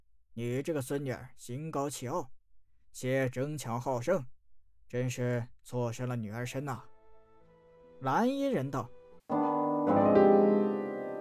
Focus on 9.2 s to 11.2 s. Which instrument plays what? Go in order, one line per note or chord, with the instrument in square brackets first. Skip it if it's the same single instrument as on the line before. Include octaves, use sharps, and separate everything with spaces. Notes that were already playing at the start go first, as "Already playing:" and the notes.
[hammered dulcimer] D#3 B3 D4
[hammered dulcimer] G#2 F3 G#3 C4 [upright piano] B4
[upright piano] D5
D#5
G4